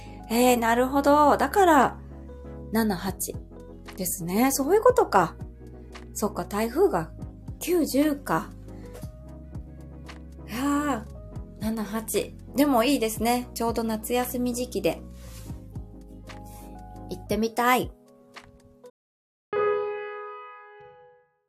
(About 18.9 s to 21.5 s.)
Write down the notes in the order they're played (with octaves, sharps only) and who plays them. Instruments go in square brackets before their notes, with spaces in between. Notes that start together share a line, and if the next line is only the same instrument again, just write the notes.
[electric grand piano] G#4 B4